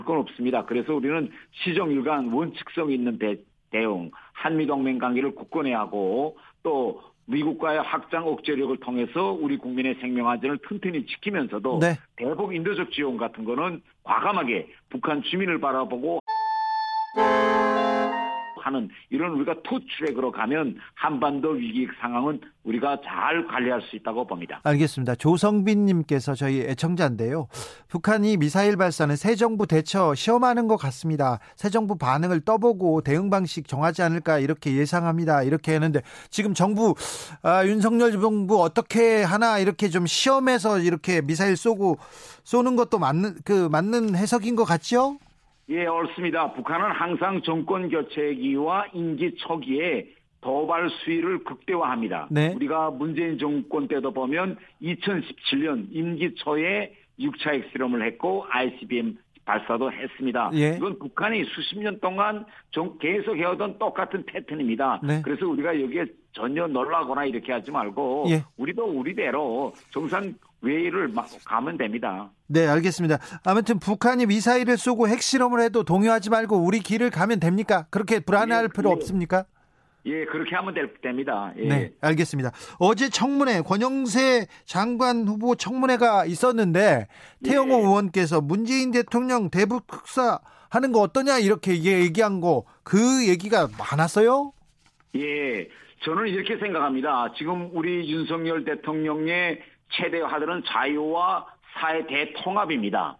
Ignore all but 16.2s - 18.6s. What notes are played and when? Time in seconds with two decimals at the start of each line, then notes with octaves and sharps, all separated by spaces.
16.28 A5
17.17 A3 C4 G#4 A4
17.76 F5
18.12 A#5